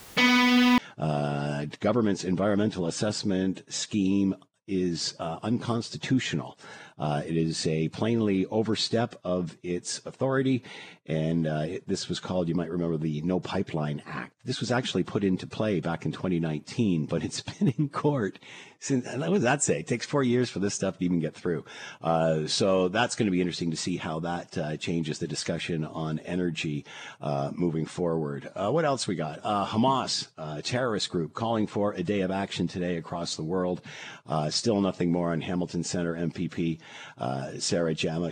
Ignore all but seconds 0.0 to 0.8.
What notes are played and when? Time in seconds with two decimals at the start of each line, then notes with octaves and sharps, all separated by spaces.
0.17 B3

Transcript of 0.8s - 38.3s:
uh, government's environmental assessment scheme is uh, unconstitutional. Uh, it is a plainly overstep of its authority, and uh, it, this was called, you might remember, the No Pipeline Act. This was actually put into play back in 2019, but it's been in court since. What does that say? It takes four years for this stuff to even get through. Uh, so that's going to be interesting to see how that uh, changes the discussion on energy uh, moving forward. what else we got? Hamas, terrorist group, calling for a day of action today across the world. still nothing more on Hamilton Center MPP uh, Sarah Jama.